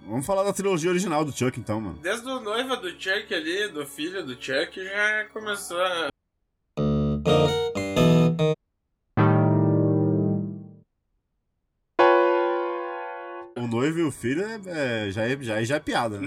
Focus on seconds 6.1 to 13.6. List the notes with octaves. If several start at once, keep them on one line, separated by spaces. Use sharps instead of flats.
D2
F2 D3 A#3 D#4
A#4 F#5
G2 C6
B1 B2 E3 B3 E4 A5
D#3
A2 D#3 G3
F4 B4 C#5 G5 A5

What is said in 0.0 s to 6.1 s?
Vamos falar da trilogia original do Chuck, então, mano. Desde o noiva do Chuck ali, do filho do Chuck, já começou a.